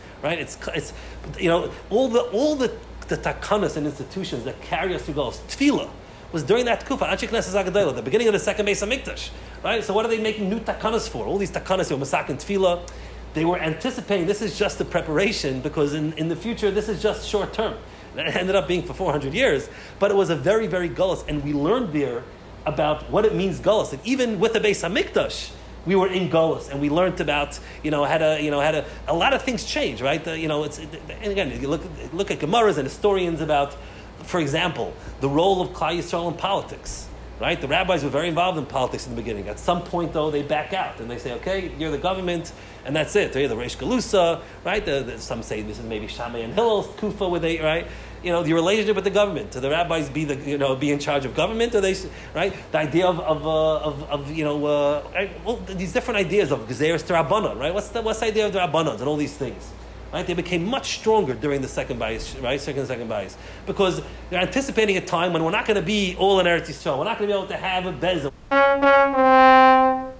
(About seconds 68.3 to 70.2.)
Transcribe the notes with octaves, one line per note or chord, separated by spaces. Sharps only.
C#4
C#4
C4